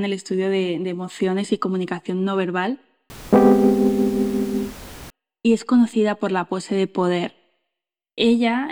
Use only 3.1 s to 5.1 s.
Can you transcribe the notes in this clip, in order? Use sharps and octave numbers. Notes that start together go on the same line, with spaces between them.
G#3 B3 C4 G4